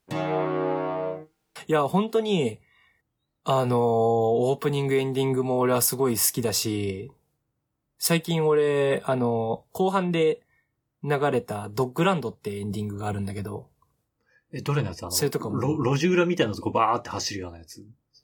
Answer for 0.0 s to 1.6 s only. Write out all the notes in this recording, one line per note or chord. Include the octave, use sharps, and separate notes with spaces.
F#2 D#3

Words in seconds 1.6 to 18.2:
いや、本当に、あのーオープニング、エンディングも俺はすごい好きだし、最近俺、あのー後半で流れたドッグランドってエンディングがあるんだけど、え、どれのやつ？あの、それとかもろ路地裏みたいなとこバーって走るようなやつ？